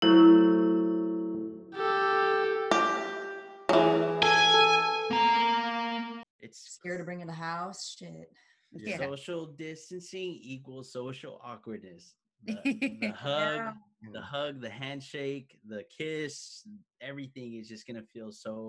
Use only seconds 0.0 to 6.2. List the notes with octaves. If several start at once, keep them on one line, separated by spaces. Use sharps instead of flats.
F#3 A3 E4 C5
G4 A4
G4
E3 F#3 G#4
A4 G#5
A4
A#3 A#5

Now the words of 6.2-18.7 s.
It's scared to bring in the house. Shit. Yeah. social distancing equals social awkwardness. The, the hug, the hug, the handshake, the kiss, everything is just gonna feel so.